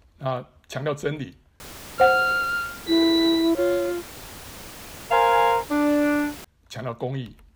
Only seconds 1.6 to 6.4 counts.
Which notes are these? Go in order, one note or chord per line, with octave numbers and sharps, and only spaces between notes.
C5 F#5 F6
E4 B6
F4 C#5
A#4 C5 F5 G#5
D4